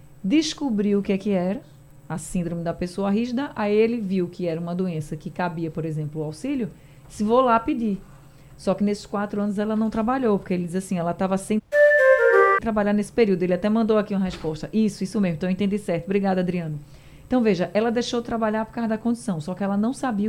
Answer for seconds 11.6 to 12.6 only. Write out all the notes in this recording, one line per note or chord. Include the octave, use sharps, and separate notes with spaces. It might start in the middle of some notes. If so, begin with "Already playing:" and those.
D5
C5
A#4
G4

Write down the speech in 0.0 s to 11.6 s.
descobriu o que é que era, a síndrome da pessoa rígida, aí ele viu que era uma doença que cabia, por exemplo, o auxílio, se vou lá pedir. Só que nesses quatro anos ela não trabalhou, porque ele diz assim, ela estava sem